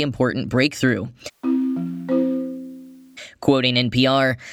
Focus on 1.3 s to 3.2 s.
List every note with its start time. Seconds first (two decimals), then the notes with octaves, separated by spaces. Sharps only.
1.43 C4 E4
1.76 F3
2.09 C4 E4 C5